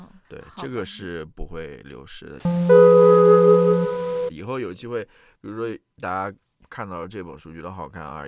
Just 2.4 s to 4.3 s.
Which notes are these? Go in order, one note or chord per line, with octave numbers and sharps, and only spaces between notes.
F3
G#4 B4